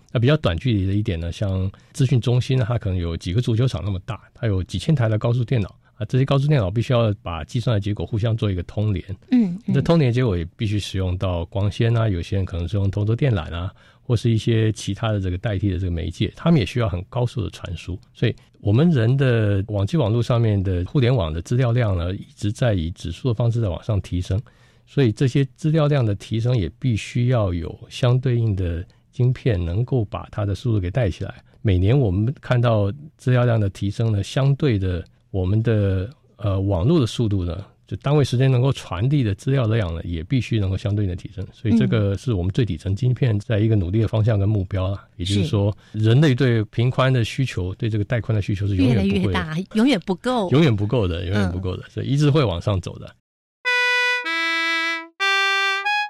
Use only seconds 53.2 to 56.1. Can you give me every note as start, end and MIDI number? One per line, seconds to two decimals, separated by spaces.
53.66 54.20 71
54.26 55.03 64
55.21 55.79 67
55.85 56.03 80